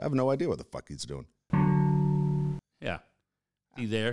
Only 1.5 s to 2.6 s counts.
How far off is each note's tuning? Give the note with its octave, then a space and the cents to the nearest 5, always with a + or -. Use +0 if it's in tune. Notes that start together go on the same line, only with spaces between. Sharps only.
D3 +0 F#3 +0